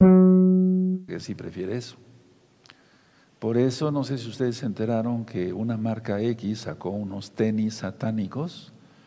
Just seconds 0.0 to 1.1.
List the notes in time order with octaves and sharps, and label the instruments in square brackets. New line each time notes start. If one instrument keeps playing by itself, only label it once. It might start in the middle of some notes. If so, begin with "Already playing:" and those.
[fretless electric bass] F#3